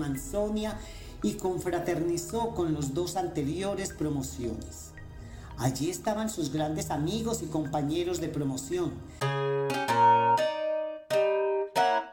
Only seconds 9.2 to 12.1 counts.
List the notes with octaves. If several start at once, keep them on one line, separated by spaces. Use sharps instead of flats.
C#3 G#4
C#4 G4
A#2 C#4 A#4
D#4 D5
G3 D#4
A#3 C#4 E4 F#5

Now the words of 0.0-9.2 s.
Manzonia y confraternizó con los dos anteriores promociones. Allí estaban sus grandes amigos y compañeros de promoción,